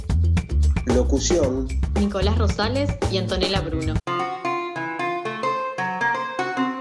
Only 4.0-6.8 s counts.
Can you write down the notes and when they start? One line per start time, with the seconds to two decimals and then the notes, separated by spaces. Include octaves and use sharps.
4.07 F3
4.19 F#4
4.45 F4
4.76 E3
4.99 F4
5.25 A3
5.43 C5
5.78 F#3
6.01 A#3
6.14 C5
6.39 F#4
6.57 C4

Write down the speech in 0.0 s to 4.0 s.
Locución Nicolás Rosales y Antonella Bruno.